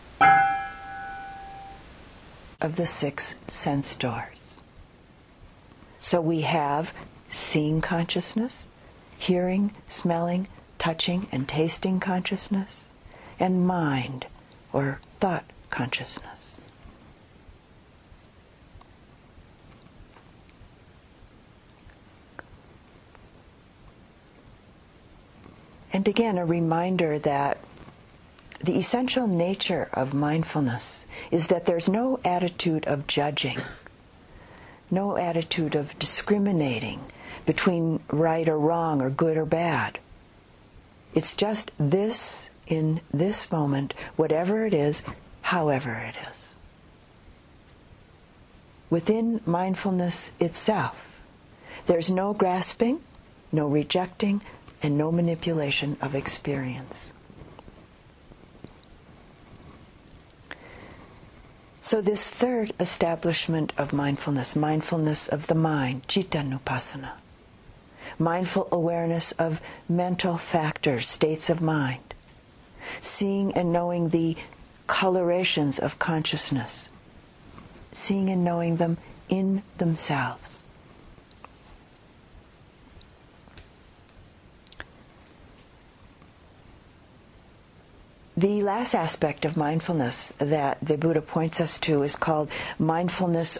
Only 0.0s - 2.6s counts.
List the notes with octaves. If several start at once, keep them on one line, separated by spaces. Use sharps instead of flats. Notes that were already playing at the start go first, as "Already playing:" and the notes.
G5 E6 F#6 G#6 C7